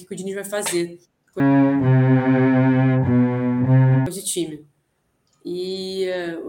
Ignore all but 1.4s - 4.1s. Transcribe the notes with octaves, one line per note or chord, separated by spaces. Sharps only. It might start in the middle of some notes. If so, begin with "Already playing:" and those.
Already playing: C#3
C3
B2
C3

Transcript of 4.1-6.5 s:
esse time. E uh,